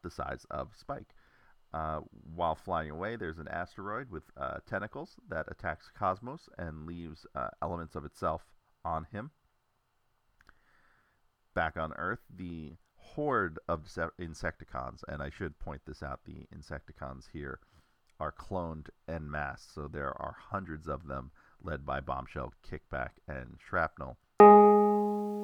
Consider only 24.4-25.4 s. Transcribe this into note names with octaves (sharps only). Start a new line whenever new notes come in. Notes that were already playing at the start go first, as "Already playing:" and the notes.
Already playing: G#3